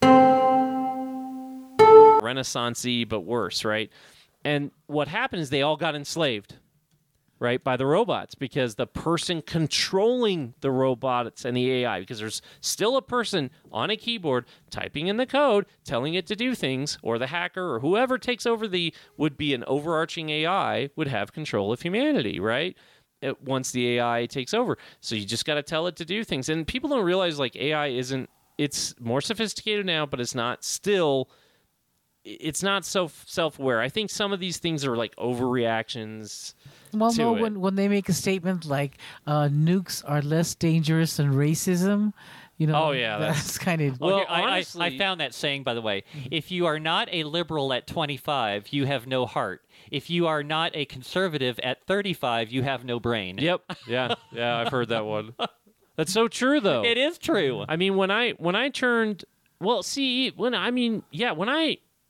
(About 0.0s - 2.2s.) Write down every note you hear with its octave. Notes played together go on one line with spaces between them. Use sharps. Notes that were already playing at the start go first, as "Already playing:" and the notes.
C4
A4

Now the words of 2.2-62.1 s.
renaissancey but worse, right? And what happened is they all got enslaved right, by the robots because the person controlling the robots and the AI, because there's still a person on a keyboard typing in the code, telling it to do things, or the hacker or whoever takes over the would be an overarching AI would have control of humanity, right? It, once the AI takes over. So you just got to tell it to do things. And people don't realize like AI isn't, it's more sophisticated now, but it's not still it's not so self-aware. I think some of these things are like overreactions. Well, to no, it. when when they make a statement like uh, nukes are less dangerous than racism, you know. Oh, yeah, that's, that's- kind of. Well, Well, here, I, I- honestly- I, found that saying, by the way. If you are not a liberal at 25, you have no heart. If you are not a conservative at 35, you have no brain. Yep. Yeah. Yeah, I've heard that one. That's so true though. It is true. I mean, when I when I turned well, see, when I mean, yeah, when I